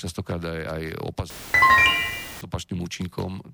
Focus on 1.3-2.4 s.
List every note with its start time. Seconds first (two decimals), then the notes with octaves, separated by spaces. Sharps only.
1.54 B6
1.62 C6
1.70 A#6
1.78 D7
1.86 F7